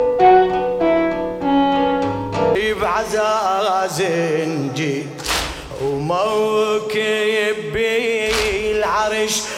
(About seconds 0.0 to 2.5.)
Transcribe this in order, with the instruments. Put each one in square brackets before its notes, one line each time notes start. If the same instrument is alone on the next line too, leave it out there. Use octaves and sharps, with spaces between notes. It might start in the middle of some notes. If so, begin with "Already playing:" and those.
Already playing: [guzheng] B3 D4
[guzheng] F#3 [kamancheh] F#4
[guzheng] B3 D4
[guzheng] F#3 [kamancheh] E4
[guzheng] B3 D4
[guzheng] F#3 [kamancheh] C#4
[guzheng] B3 D4
G#2
E3 G3 A#3 D4